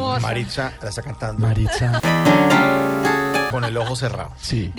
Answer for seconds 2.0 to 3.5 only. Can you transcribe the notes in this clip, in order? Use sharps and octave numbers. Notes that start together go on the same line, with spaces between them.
E2 D5 D#5 B5
D3 F#3 C#4 D4
C#3 G3 A3 F4 F5 A#5
F#4 G#4 A4
D5 G#5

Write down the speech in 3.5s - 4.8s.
con el ojo cerrado. Sí.